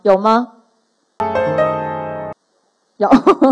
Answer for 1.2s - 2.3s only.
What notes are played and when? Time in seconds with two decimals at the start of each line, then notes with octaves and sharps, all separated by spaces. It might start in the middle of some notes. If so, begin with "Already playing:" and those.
Already playing: F#2 A3 G#4 A4
1.35 C5
1.46 D#3
1.58 D#5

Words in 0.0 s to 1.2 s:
有吗？